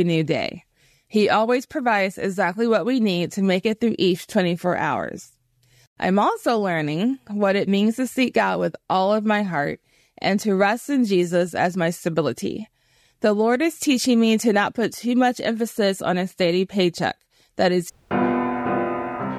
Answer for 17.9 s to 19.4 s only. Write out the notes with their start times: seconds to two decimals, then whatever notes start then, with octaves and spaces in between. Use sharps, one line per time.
18.11 C2 B2 G3 B3 F4
18.65 C2 B2 G3 B3 F4
19.20 C3 G3